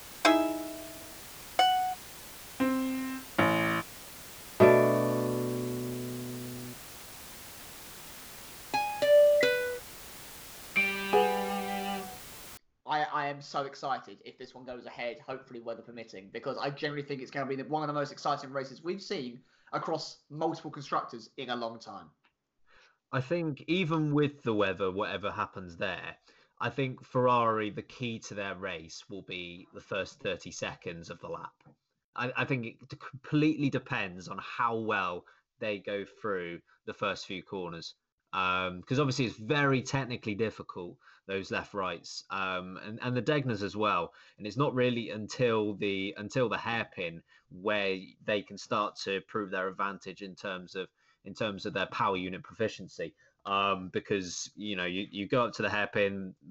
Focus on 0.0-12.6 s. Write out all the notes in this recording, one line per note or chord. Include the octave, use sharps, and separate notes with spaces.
D#4 E4 G#4 E5
F#5
C4
A1
B2 A3 D4 D5
G#5
D5
B4
G3 D7
G#4 B4 F#5